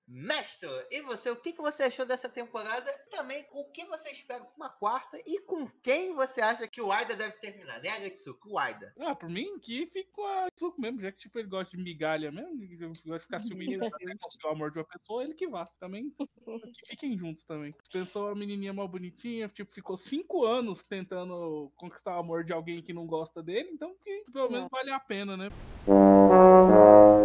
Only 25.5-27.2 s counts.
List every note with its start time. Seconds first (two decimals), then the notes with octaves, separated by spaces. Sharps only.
25.88 G2
26.29 F#3
26.68 G#2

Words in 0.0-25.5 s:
Mestre, e você, o que, que você achou dessa temporada? Também, o que você espera para uma quarta e com quem você acha que o Aida deve terminar? Né, Retsuko? O Aida. Ah, por mim, que fica com a Retsuko mesmo, já que tipo, ele gosta de migalha mesmo, ele gosta de ficar até conseguir o amor de uma pessoa, ele que vá. Também, que fiquem juntos também. Pensou a menininha mal bonitinha, tipo, ficou cinco anos tentando conquistar o amor de alguém que não gosta dele, então que pelo menos vale a pena, né?